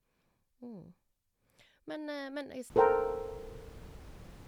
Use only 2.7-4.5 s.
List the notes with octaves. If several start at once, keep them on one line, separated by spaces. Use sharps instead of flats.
A4 A#4 C5 G5 A#5